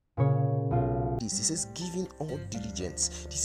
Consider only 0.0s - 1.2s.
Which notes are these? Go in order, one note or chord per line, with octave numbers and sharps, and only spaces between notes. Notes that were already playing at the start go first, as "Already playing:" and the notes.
A#2 C#3 C#5
B1 F4